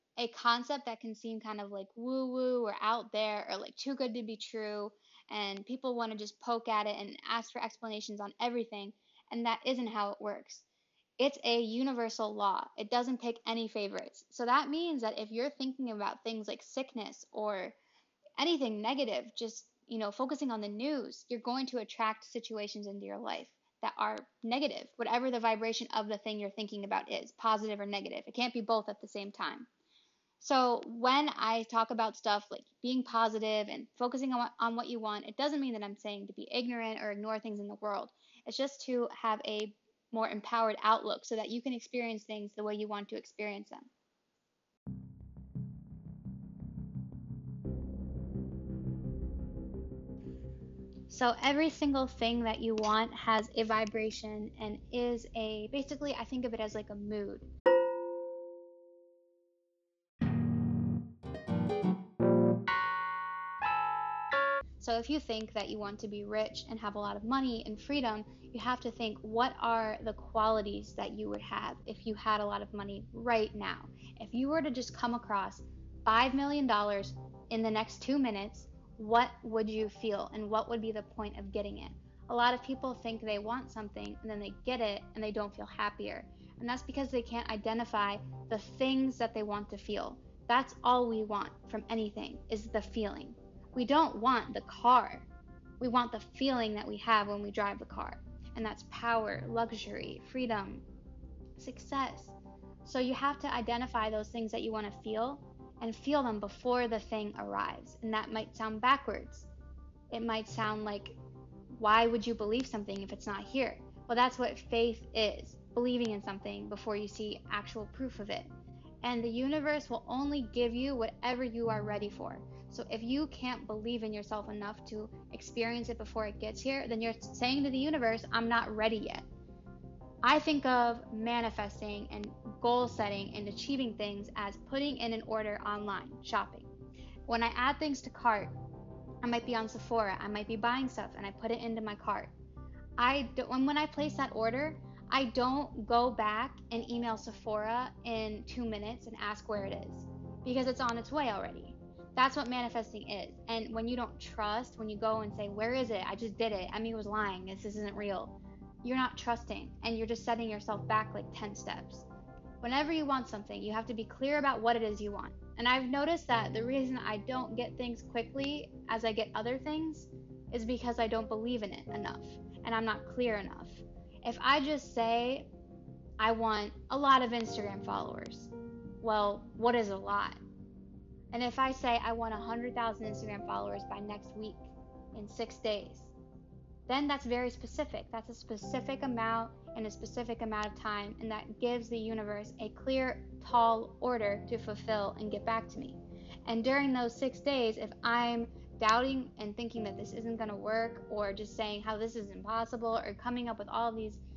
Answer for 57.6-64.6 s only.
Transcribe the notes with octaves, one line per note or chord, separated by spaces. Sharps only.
F4 C5 A#5
F#2 A#2 D#3 A#3
D#2 C3
D#5
G2 A#2 D#3 F3
G#4 B4 D5 G5
C3 E3 F#3 A3 D#4 F#4
A#2 F3 G3
A#5 C6 C#6 F#6 B6 C7
G#5 A5 B5 E6
C#5 F6 A6 B6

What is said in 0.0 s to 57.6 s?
a concept that can seem kind of like woo woo or out there or like too good to be true and people want to just poke at it and ask for explanations on everything, and that isn't how it works. It's a universal law. It doesn't pick any favorites. So that means that if you're thinking about things like sickness or anything negative, just, you know, focusing on the news, you're going to attract situations into your life that are negative, whatever the vibration of the thing you're thinking about is, positive or negative. It can't be both at the same time. So when I talk about stuff like being positive and focusing on on what you want, it doesn't mean that I'm saying to be ignorant or ignore things in the world. It's just to have a more empowered outlook so that you can experience things the way you want to experience them. So every single thing that you want has a vibration and is a basically I think of it as like a mood.